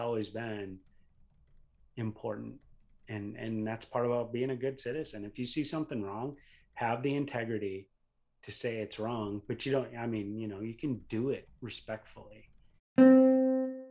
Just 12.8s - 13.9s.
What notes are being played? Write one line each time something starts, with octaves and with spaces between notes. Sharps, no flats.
C4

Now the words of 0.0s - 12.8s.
always been important. And and that's part about being a good citizen. If you see something wrong, have the integrity to say it's wrong, but you don't I mean, you know, you can do it respectfully